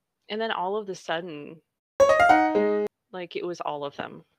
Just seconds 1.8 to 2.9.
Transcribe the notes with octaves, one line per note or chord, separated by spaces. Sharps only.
C#5
D#5
F5
D#4 F#5
G#3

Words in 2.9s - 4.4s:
like it was all of them